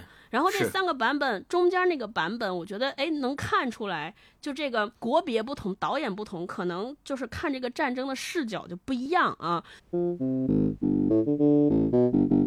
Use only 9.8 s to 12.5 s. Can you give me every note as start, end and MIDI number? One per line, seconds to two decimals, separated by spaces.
9.93 10.11 53
10.20 10.46 48
10.48 10.69 32
10.81 11.06 31
11.10 11.21 45
11.26 11.34 50
11.39 11.70 50
11.70 11.87 33
11.93 12.07 47
12.12 12.24 31
12.30 12.43 31